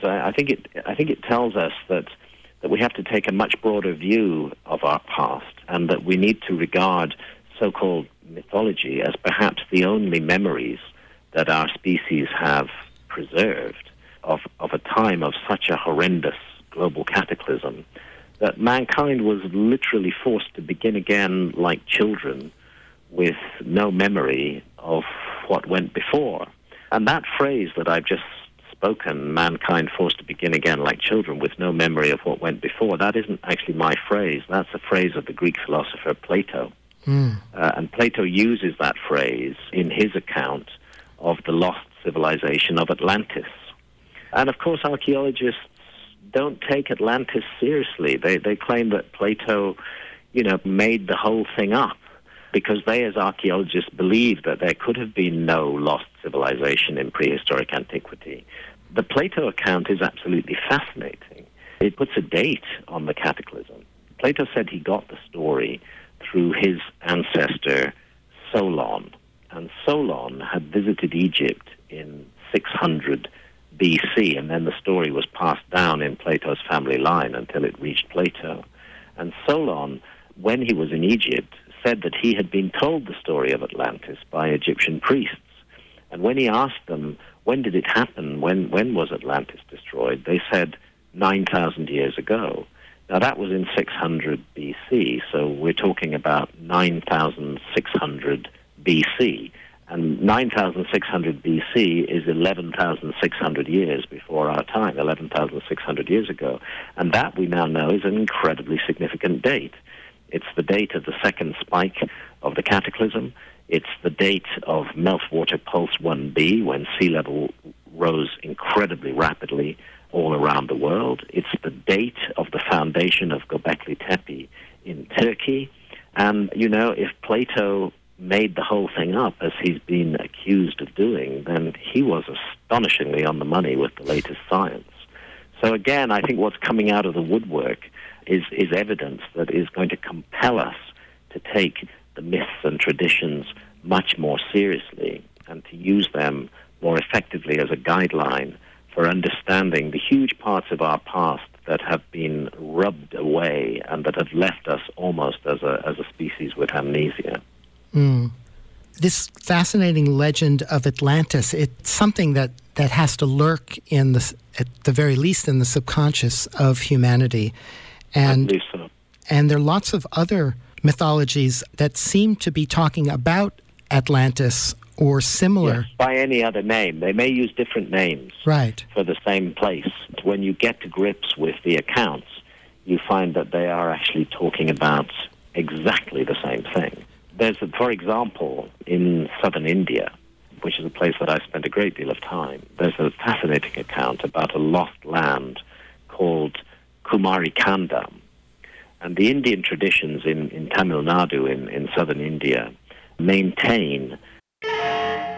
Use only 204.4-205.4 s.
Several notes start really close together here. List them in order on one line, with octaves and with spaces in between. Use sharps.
A4 A#5 G#5 F5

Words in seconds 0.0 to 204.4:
I, I think it. I think it tells us that that we have to take a much broader view of our past, and that we need to regard so-called mythology as perhaps the only memories that our species have preserved of of a time of such a horrendous global cataclysm that mankind was literally forced to begin again like children with no memory of what went before. And that phrase that I've just spoken, mankind forced to begin again like children with no memory of what went before, that isn't actually my phrase. That's a phrase of the Greek philosopher Plato. Mm. Uh, and Plato uses that phrase in his account of the lost civilization of Atlantis. And of course, archaeologists don't take Atlantis seriously. They, they claim that Plato, you know, made the whole thing up because they, as archaeologists, believe that there could have been no lost civilization in prehistoric antiquity. The Plato account is absolutely fascinating. It puts a date on the cataclysm. Plato said he got the story through his ancestor Solon. And Solon had visited Egypt in 600 BC, and then the story was passed down in Plato's family line until it reached Plato. And Solon, when he was in Egypt, said that he had been told the story of Atlantis by Egyptian priests. And when he asked them, when did it happen? When, when was Atlantis destroyed? They said 9,000 years ago. Now, that was in 600 BC, so we're talking about 9,600 BC. And 9,600 BC is 11,600 years before our time, 11,600 years ago. And that we now know is an incredibly significant date. It's the date of the second spike of the cataclysm. It's the date of meltwater pulse 1b, when sea level rose incredibly rapidly all around the world. It's the date of the foundation of Göbekli Tepe in Turkey. And, you know, if Plato made the whole thing up, as he's been accused of doing, then he was astonishingly on the money with the latest science. So again, I think what's coming out of the woodwork is, is evidence that is going to compel us to take the myths and traditions much more seriously and to use them more effectively as a guideline for understanding the huge parts of our past that have been rubbed away and that have left us almost as a, as a species with amnesia. Mm. This fascinating legend of Atlantis, it's something that, that has to lurk in the, at the very least in the subconscious of humanity. And, so. And there are lots of other mythologies that seem to be talking about Atlantis or similar. Yes, by any other name. They may use different names right. for the same place. When you get to grips with the accounts, you find that they are actually talking about exactly the same thing. There's, a, for example, in southern India, which is a place that I spent a great deal of time, there's a fascinating account about a lost land called Kumari Kandam. And the Indian traditions in, in Tamil Nadu, in, in southern India, maintain